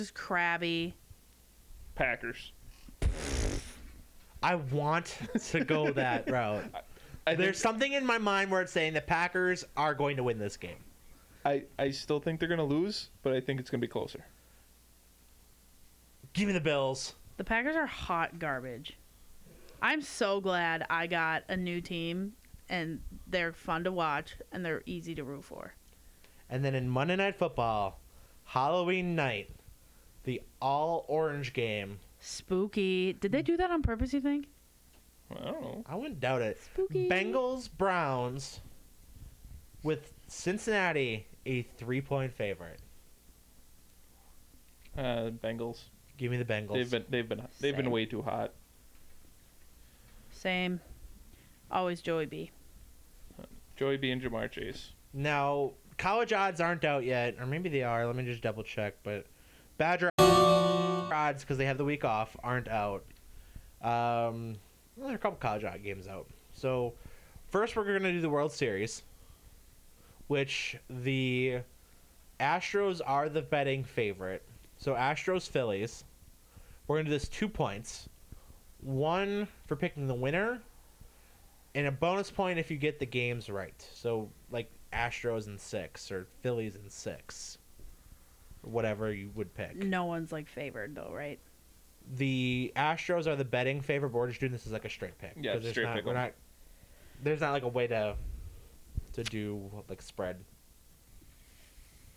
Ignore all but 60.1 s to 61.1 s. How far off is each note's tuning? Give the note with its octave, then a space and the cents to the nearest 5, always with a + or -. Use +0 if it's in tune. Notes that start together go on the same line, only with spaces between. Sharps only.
F3 -10 F#4 -5 D5 +0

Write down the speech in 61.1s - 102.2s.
odds, because they have the week off, aren't out. Um, well, there are a couple college odd games out. So, first, we're going to do the World Series, which the Astros are the betting favorite. So, Astros Phillies. We're going to do this two points one for picking the winner, and a bonus point if you get the games right. So, like Astros in six or Phillies in six, whatever you would pick. No one's like favored though, right? The Astros are the betting favorite, but we're just doing this as like a straight pick. Yeah, 'Cause there's straight not, pick We're 'em. not. There's not like a way to to do like spread.